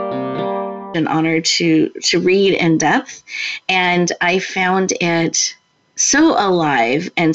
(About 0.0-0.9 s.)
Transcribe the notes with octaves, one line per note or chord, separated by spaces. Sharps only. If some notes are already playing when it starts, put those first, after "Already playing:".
Already playing: G3 A#3 D5
C3
G3 A#3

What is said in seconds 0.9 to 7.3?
and honor to to read in depth, and I found it so alive and